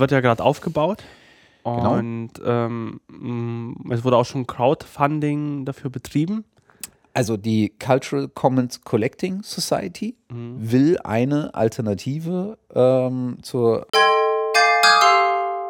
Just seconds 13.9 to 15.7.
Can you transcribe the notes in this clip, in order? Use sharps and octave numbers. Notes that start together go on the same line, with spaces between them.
A4 D#5 G5 C6 G#6
F5 G#5 D6 G6 A6 C7
G#5 D6 D#6 F6 G6 G#6
G4 F5 C6 E6 C7